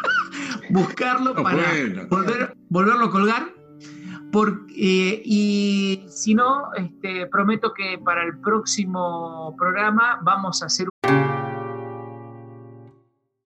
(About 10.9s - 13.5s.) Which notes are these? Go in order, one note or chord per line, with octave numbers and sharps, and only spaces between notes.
A#2 C#3 G4